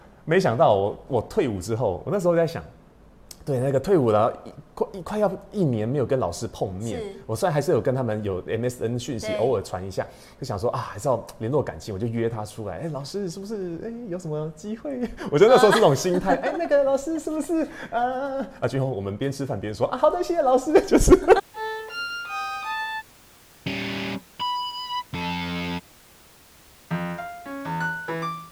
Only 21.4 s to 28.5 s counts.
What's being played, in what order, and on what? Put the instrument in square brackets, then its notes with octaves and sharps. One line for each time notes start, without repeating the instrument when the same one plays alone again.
[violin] A4
F6
G5 D#6
A5
[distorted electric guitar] G3 C#4
B5
F2 A4
[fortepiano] F2
F5
C#4
E2
F#6
E3
D6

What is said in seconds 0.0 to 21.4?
没想到我我退伍之后，我那时候在想。对，那个退伍了，快快要一年没有跟老师碰面。我虽然还是有跟他们有 MSN 讯息，偶尔传一下，就想说啊，还是要联络感情，我就约他出来。哎，老师是不是？哎，有什么机会？我觉得那时候是这种心态。哎，那个老师是不是？啊啊，最后，我们边吃饭边说啊，好的，谢谢老师，就是